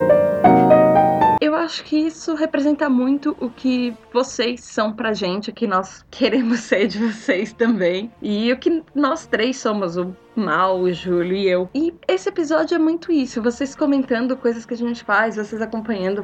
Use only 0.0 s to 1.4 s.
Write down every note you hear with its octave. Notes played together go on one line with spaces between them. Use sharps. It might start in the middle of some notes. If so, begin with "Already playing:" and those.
Already playing: G2 D#3 F#3 A#3 A#4 C5
D5
C3 F#3 A#3 D#4 F#5
D#5
G5
A5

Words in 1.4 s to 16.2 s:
Eu acho que isso representa muito o que vocês são pra gente, o que nós queremos ser de vocês também. E o que nós três somos, o Mal, o Júlio e eu. E esse episódio é muito isso, vocês comentando coisas que a gente faz, vocês acompanhando,